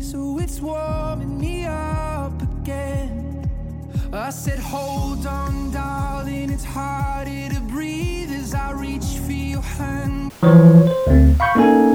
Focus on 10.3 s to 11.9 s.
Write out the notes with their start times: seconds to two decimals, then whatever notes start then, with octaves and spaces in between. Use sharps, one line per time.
10.43 E3 F3 C5 C#5
10.87 C5
11.07 D2 C4
11.40 F5 B5 C#6 G6
11.55 A#3 C#4 D#4 A4 G#5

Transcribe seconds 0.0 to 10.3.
so it's warming me up again. I said, Hold on, darling, it's harder to breathe as I reach for your hand